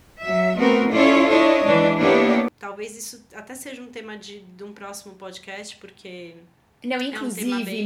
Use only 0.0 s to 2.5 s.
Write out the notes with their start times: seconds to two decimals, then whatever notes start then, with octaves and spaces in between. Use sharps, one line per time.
0.21 F#3 E5
0.56 A3 B3 C4 F#4 A#4
0.92 C#4 E4 F4 A4 C#5 D5
1.29 D4 E4 C#5 D#5
1.64 E3 G#3 D4
1.98 A#3 B3 D4 E4 G4 C#5